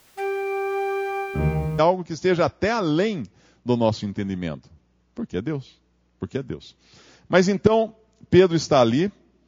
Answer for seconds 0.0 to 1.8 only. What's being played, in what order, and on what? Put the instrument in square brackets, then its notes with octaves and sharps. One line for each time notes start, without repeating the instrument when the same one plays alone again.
[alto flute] G4 [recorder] G5
[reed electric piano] D2 [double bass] D#3